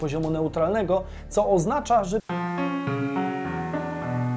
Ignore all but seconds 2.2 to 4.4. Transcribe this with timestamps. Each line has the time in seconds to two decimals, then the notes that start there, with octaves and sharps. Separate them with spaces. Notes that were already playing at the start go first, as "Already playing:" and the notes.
2.29 F3
2.58 C#4
2.87 C#3
3.16 F#3
3.45 E2
3.73 D4
4.02 B2